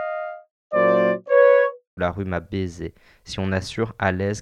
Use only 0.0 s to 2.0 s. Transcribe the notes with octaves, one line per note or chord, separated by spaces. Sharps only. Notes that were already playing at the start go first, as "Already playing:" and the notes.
Already playing: D#5 F5
A#2 F#3 A#3 C#4 C5 D5
B4 C#5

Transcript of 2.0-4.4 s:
la rue m'a baisé. Si on assure, à l'aise,